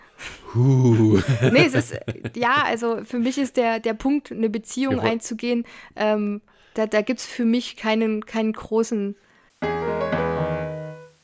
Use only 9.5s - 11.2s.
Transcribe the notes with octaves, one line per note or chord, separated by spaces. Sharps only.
E2 G#4
A#4
G#3
C#5
E2
B4
D#3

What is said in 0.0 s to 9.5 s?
Nee, es ist, ja, also für mich ist der, der Punkt, eine Beziehung einzugehen, ähm, da, da gibt es für mich keinen, keinen großen,